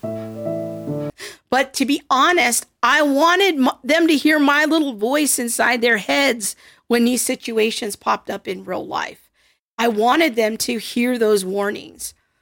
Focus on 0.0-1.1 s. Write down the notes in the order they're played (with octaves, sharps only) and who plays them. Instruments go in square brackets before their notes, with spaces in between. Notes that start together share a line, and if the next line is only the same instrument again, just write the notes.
[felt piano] A2 [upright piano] E5
[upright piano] D5
[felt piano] E3 [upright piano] E5
[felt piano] D3 [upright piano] D5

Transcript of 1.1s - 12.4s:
but to be honest, I wanted them to hear my little voice inside their heads when these situations popped up in real life. I wanted them to hear those warnings.